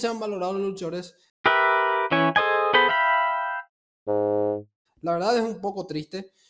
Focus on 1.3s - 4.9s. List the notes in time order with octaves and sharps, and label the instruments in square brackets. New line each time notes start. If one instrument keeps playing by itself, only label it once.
[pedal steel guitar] G4 A#4 B4 E5
E3 C#4 E4 C#5 G#5
G#4 A4 C5 D#5 G#5
B3 G#4 A4 C5 B5
E5 F5 G5 B5
[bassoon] G#2